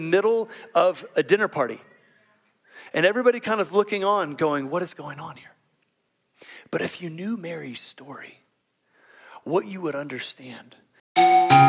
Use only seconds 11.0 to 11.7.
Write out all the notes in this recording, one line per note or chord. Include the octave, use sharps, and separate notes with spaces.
F3 F#5
C#3 G5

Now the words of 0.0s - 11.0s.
middle of a dinner party. And everybody kind of is looking on, going, What is going on here? But if you knew Mary's story, what you would understand